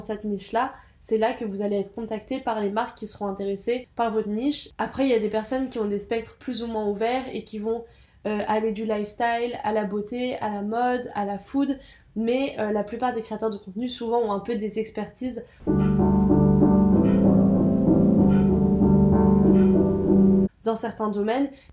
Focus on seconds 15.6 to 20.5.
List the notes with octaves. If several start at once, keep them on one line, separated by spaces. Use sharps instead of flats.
D2 D3 G3 D4
D2 D3 G3 D4
D2 D3 G3 D4
D2 D3 G3 D4
A1 A2 E3 G3 C4
A1 A2 E3 G3 C4
A1 A2 E3 G3 C4
A1 A2 E3 G3 C4
E1 D2 D3 G3
E1 D2 D3 G3
E1 D2 D3 G3
E1 D2 D3 G3
G2 E3 G3 D4 F#4
G2 E3 G3 D4 F#4
G2 E3 G3 D4 F#4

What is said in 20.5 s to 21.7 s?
dans certains domaines